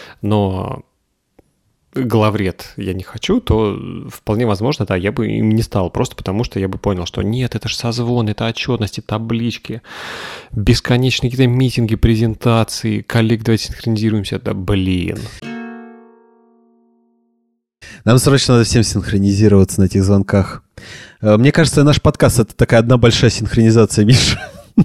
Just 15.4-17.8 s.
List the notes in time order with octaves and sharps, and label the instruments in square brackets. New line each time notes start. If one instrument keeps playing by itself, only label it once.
[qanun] A#3 F#4 A4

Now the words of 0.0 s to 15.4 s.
но главред я не хочу, то вполне возможно, да, я бы им не стал, просто потому что я бы понял, что нет, это же созвон, это отчетности, таблички, бесконечные какие-то митинги, презентации, коллег, давайте синхронизируемся, да блин.